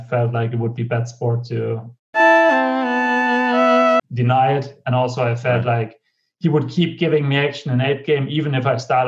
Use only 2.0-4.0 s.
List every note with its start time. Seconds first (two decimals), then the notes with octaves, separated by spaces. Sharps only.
2.16 E4 A5
2.51 C4
2.84 B3 A5
3.55 E5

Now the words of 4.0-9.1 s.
deny it. And also, I felt like he would keep giving me action in eight game, even if I start